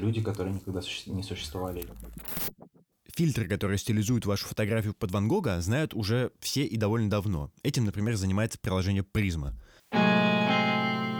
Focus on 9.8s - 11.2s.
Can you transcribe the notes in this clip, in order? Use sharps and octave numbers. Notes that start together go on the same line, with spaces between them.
A2 C3 F#3 G#3 G#5
C4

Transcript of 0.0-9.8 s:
люди, которые никогда не существовали. Фильтры, которые стилизуют вашу фотографию под Ван Гога, знают уже все и довольно давно. Этим, например, занимается приложение Призма.